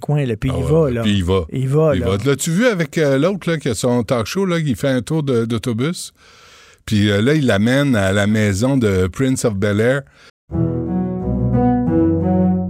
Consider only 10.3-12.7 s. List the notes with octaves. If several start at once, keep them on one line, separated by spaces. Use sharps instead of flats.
E2 B2 E3
F#3
C2 B2
B3
F#2 E3
F#3